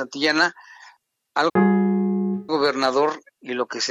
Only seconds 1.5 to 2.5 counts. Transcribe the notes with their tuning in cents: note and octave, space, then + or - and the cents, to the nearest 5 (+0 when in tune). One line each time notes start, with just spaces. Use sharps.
G3 +0 F4 +45 G#4 +10